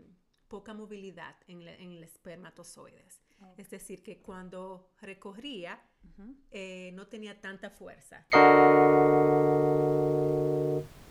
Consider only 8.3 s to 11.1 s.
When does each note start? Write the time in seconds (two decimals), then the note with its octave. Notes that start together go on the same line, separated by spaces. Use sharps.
8.32 D3 F#4 A#4 D#5 C7 C#7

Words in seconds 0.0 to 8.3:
poca movilidad en, la- en el espermatozoides. Es decir, que cuando recorría eh, no tenía tanta fuerza